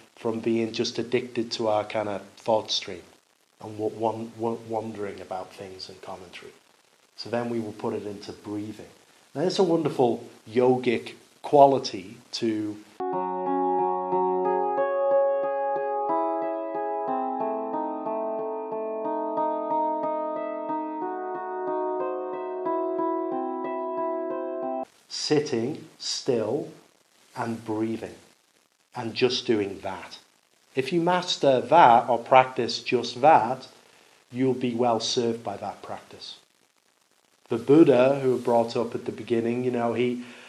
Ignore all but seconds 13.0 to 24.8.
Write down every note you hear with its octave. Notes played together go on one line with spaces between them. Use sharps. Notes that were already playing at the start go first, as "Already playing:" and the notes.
Already playing: C#4 F#4
F#3
C#4
F#3
F#3
G#4
C#5
C#5
G#4
G#4
E4
E5
G#4
C4
A3
D#4
A3
A3
A3
D#4
D#4
D#4
D#4
E5
D#4
F#4
F#4
D#4
C5
E5
E4
E4
C4
E5
E4
C5
C4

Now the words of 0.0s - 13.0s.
from being just addicted to our kind of thought stream and wondering about things and commentary. So then we will put it into breathing. Now, it's a wonderful yogic quality to